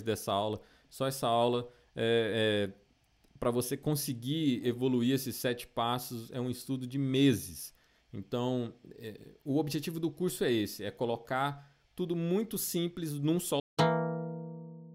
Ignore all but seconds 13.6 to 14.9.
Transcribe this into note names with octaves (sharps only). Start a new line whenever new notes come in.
E3 A#3